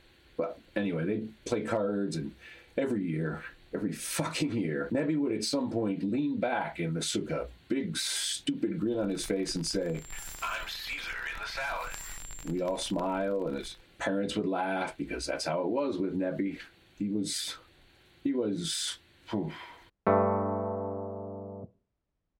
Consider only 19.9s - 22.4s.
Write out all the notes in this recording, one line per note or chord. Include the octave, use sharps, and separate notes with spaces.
G2 A3